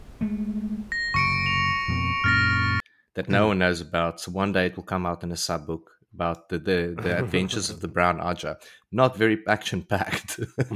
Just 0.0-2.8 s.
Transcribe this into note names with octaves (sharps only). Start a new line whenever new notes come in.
G#3 A3
A#6
F#1 C3 C#6 C#7 D7
F7
F2 B2 C4
F#2 A#2 C#4 F6 A6 A#6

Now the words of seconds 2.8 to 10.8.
that no Mm. one knows about. So one day it will come out in a sub book about the, the, the adventures of the brown Ajah. Not very action packed,